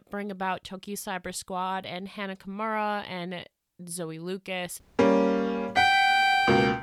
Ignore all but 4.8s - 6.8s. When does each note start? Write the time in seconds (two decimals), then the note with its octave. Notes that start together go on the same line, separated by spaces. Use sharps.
4.99 G3 A#3 C#4
5.76 F#5 G5 B6
6.47 C#2 B2 A#3